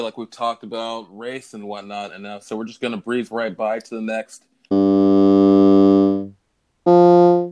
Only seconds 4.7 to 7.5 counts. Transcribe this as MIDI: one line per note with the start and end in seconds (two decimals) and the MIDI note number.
4.71 6.28 43
6.86 7.46 53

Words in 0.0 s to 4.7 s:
like we've talked about race and whatnot enough, so we're just going to breeze right by to the next